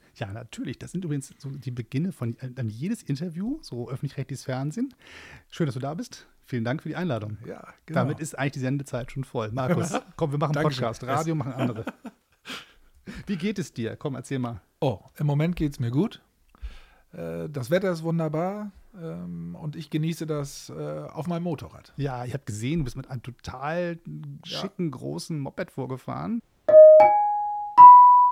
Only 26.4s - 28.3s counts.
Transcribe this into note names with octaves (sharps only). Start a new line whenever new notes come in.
D#5
G#5
B5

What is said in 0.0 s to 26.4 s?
Ja, natürlich. Das sind übrigens so die Beginne von äh, jedes Interview, so öffentlich-rechtliches Fernsehen. Schön, dass du da bist. Vielen Dank für die Einladung. Ja, genau. Damit ist eigentlich die Sendezeit schon voll. Markus, komm, wir machen. Podcast. Radio machen andere. Wie geht es dir? Komm, erzähl mal. Oh, im Moment geht es mir gut. Äh, Das Wetter ist wunderbar ähm, und ich genieße das äh, auf meinem Motorrad. Ja, ich habe gesehen, du bist mit einem total schicken, großen Moped vorgefahren.